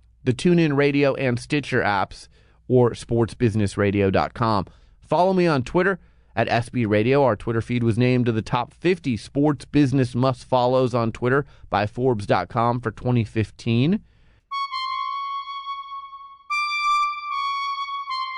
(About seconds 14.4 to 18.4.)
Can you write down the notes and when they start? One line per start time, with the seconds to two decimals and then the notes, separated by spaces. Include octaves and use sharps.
14.51 C#6
14.71 C6
14.91 C#6
16.50 D6
17.30 C#6
18.09 C6